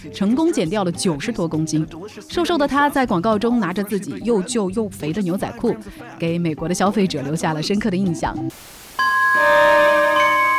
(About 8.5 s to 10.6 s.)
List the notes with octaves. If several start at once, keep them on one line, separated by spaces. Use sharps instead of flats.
C6 G#6
D#4 D5
C6 C#7